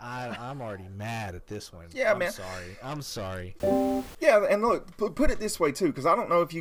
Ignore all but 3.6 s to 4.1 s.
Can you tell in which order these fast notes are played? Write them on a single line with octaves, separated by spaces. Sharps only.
D5 G4 C4